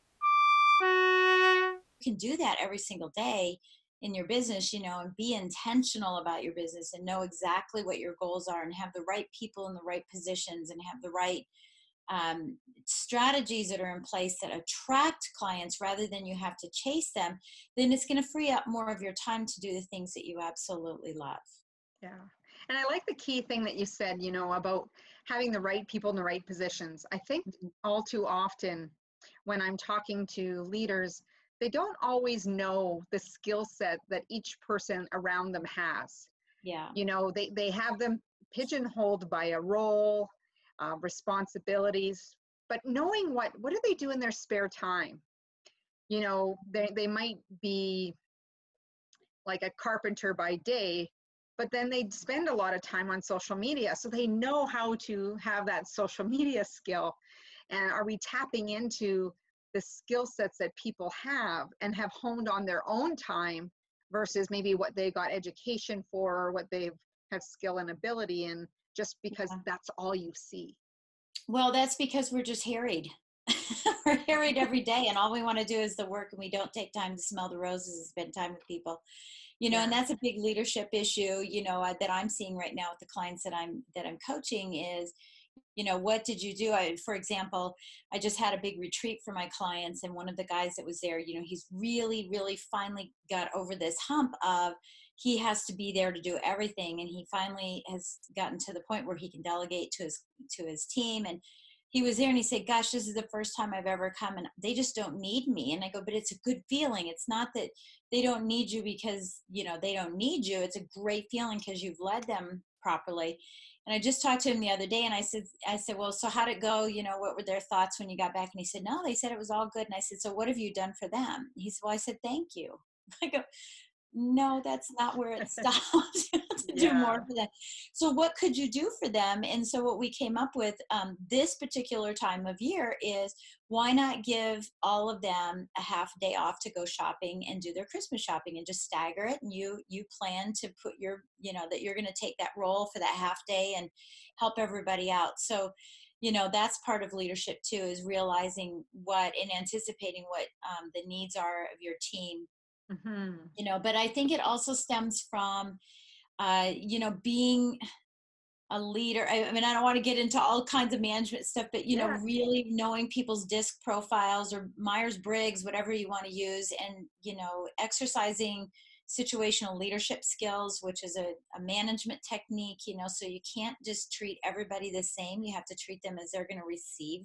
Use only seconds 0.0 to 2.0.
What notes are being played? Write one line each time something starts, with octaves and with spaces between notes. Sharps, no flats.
D6
F#4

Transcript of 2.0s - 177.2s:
can do that every single day in your business you know and be intentional about your business and know exactly what your goals are and have the right people in the right positions and have the right um, strategies that are in place that attract clients rather than you have to chase them then it's going to free up more of your time to do the things that you absolutely love Yeah. And I like the key thing that you said, you know, about having the right people in the right positions. I think all too often when I'm talking to leaders, they don't always know the skill set that each person around them has. yeah You know, they, they have them pigeonholed by a role, uh, responsibilities, but knowing what, what do they do in their spare time? You know, they, they might be like a carpenter by day, but then they spend a lot of time on social media. So they know how to have that social media skill. And are we tapping into the skill sets that people have and have honed on their own time versus maybe what they got education for or what they've have skill and ability in just because Yeah. that's all you see. Well, that's because we're just harried. we're harried every day, and all we want to do is the work, and we don't take time to smell the roses and spend time with people. You know, yeah. and that's a big leadership issue. You know uh, that I'm seeing right now with the clients that I'm that I'm coaching is you know what did you do? I, for example i just had a big retreat for my clients and one of the guys that was there you know he's really really finally got over this hump of he has to be there to do everything and he finally has gotten to the point where he can delegate to his to his team and he was there and he said gosh this is the first time i've ever come and they just don't need me. And i go but it's a good feeling. It's not that they don't need you because you know they don't need you. It's a great feeling because you've led them properly. And I just talked to him the other day and I said, I said, well, so how'd it go? You know, what were their thoughts when you got back? And he said, no, they said it was all good. And I said, so what have you done for them? He said, well, I said, thank you. I go, no, that's not where it stops. to yeah. do more for them. So, what could you do for them? And so, what we came up with um, this particular time of year is why not give all of them a half day off to go shopping and do their Christmas shopping and just stagger it. And you you plan to put your you know that you're going to take that role for that half day and help everybody out. So you know that's part of leadership too is realizing what and anticipating what um, the needs are of your team Mm-hmm. you know but i think it also stems from uh, you know being a leader I, I, mean i don't want to get into all kinds of management stuff but you yeah. know really knowing people's disc profiles or myers-briggs whatever you want to use and you know exercising situational leadership skills which is a, a management technique you know so you can't just treat everybody the same you have to treat them as they're going to receive